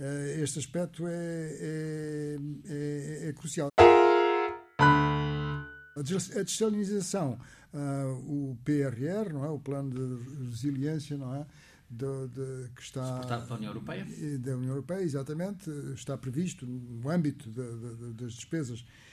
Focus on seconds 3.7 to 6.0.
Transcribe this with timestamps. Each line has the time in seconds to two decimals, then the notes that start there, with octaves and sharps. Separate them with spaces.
3.78 F4 G#4 A#4 E5 F#5
4.79 D2 B5 F#6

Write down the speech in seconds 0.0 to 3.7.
este aspecto é, é, é, é crucial.